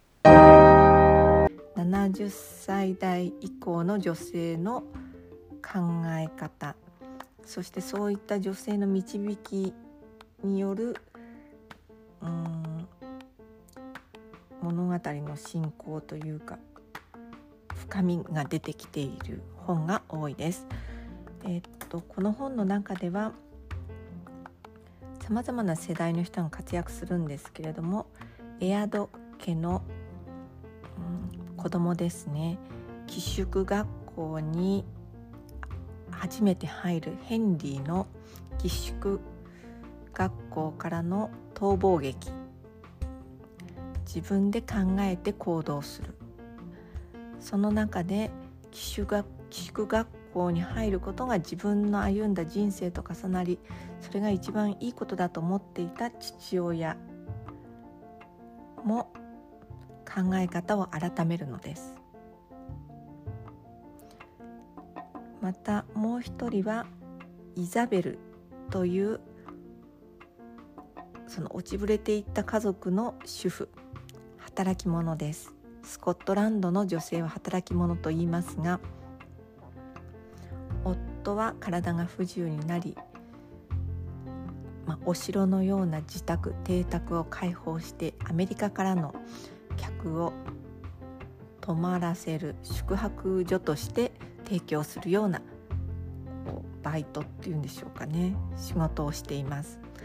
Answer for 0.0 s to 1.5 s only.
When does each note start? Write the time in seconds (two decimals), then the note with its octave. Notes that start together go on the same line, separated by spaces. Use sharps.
0.25 D#2 D#3 G3 C4 D#4 D#5 G5